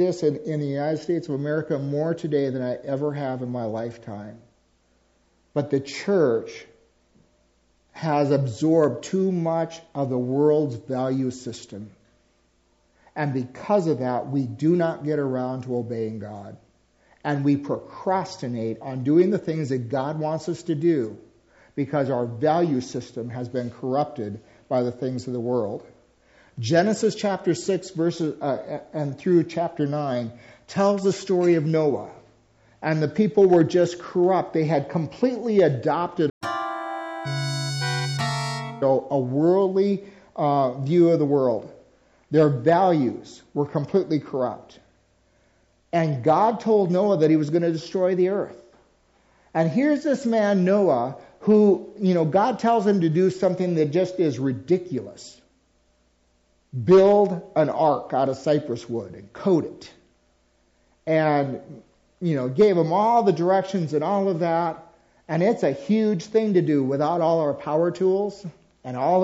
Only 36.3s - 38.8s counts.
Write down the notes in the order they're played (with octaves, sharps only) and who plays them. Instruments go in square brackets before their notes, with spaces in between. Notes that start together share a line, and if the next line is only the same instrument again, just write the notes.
[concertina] E4 [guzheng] F4 D5 [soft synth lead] G5
[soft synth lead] C#3 [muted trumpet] F#5
[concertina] F#4 B4 G5
[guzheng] A#3 A4 A#5 [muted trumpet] A#4 [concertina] E5 C#6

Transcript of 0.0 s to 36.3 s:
this in, in the United States of America more today than I ever have in my lifetime. But the church has absorbed too much of the world's value system. And because of that, we do not get around to obeying God. And we procrastinate on doing the things that God wants us to do because our value system has been corrupted by the things of the world. Genesis chapter 6 verses, uh, and through chapter 9 tells the story of Noah. And the people were just corrupt. They had completely adopted